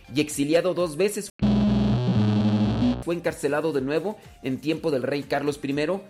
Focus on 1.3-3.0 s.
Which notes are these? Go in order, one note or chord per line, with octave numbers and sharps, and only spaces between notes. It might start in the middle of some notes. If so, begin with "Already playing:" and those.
B1 G#3
B1
B2
F#3
A2 G#3
A2
B1
B3